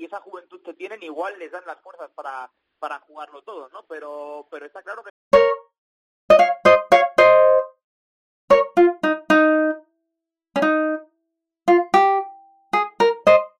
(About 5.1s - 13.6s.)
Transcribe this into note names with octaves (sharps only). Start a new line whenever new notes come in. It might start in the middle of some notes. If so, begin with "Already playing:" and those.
A#4 C#5
D#5
C#5 F5
C5 D#5
C#5 F5
C5 D#5
A#4 C#5
F4
D#4
D#4
C#4
D#4
F4
G4
G#4
A#4
C5 D#5